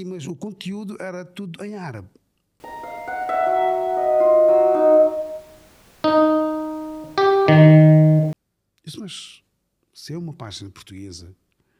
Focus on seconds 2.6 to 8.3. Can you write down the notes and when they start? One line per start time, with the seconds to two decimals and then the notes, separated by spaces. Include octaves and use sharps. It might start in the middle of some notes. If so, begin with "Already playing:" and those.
2.64 A#5
2.83 F5
3.08 F#5
3.29 E5
3.46 F#3
3.97 D#5
4.20 F4
4.48 F#3
4.74 D#4
6.04 D#4
7.18 G4
7.48 D#3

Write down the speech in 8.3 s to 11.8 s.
Disse, mas se é uma página portuguesa,